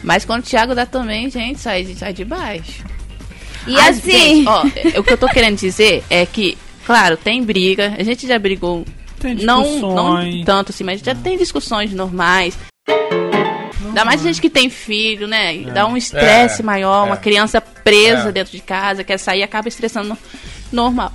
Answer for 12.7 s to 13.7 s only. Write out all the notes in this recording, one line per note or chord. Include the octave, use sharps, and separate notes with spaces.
G#4 A4 D#5 F5 A5 A#5
F3 A4 C#5
D#3 G3 G#3 B3 F#4 G#4
A5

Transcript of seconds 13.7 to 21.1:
Ainda mais gente que tem filho, né? É. Dá um estresse É, maior, é. uma criança presa É. dentro de casa, quer sair acaba estressando. no- Normal.